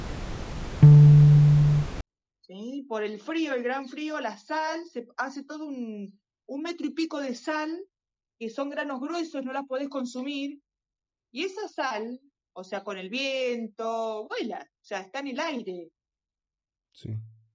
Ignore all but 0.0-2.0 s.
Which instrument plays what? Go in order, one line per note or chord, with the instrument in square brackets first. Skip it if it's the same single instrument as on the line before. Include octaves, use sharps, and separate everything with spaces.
[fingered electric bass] D3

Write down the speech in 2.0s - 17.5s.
¿Sí? Por el frío, el gran frío, la sal, se hace todo un, un metro y pico de sal, que son granos gruesos, no las podés consumir, y esa sal, o sea, con el viento, vuela, o sea, está en el aire. Sí.